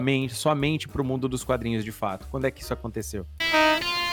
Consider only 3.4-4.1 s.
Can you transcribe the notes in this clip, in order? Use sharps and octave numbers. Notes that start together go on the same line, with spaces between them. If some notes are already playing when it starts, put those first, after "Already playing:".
Already playing: E4
D#4
F4